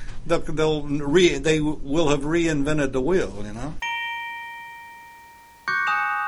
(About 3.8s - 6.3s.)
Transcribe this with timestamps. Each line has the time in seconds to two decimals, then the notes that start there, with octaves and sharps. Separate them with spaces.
3.82 A#5 A#6 D7 G7
5.68 C#6 D6 F#6 G6 A#6 C#7
5.87 G#5 D#6 F#6 C#7 E7 F7